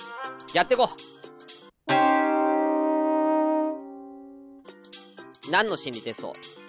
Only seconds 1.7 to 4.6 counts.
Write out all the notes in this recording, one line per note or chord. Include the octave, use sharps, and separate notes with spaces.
C#4 D#4 G4 C5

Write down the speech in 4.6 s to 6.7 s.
う。何の心理テスト？